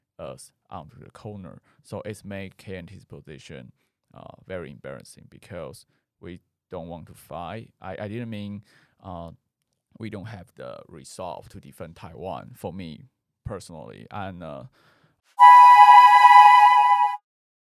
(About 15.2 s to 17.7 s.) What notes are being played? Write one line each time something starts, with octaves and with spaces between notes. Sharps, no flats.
G#5 B5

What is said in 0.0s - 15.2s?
us onto the corner. So it's made KMT's position uh, very embarrassing because we don't want to fight. I, I didn't mean uh, we don't have the resolve to defend Taiwan. For me personally, I'm a,